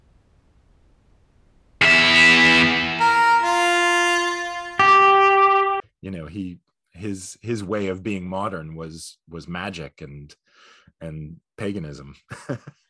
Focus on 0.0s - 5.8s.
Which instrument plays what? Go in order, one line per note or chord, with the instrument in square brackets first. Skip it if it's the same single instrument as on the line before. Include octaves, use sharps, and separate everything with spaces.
[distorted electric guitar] E2 E5
[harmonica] A#4
F4
[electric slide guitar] G4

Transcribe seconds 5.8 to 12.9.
you know, he his his way of being modern was was magic and and paganism.